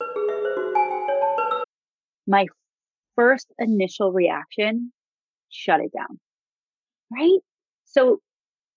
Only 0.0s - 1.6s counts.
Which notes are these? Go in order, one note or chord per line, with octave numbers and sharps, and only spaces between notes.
B4
G#4
E5
C5
F#4
G#5
G5
C#5
A5
B4
E6